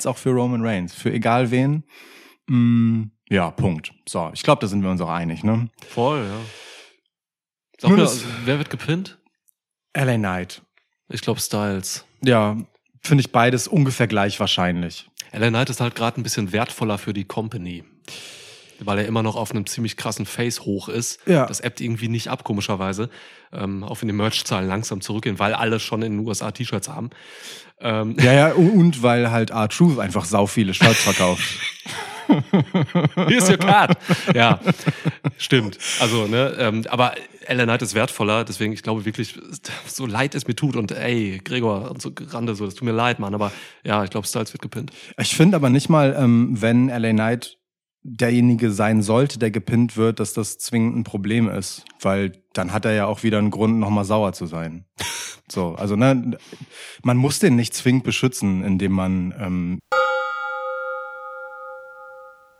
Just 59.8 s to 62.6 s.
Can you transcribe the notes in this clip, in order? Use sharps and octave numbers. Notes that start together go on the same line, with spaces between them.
C5 G#5 D#6 F6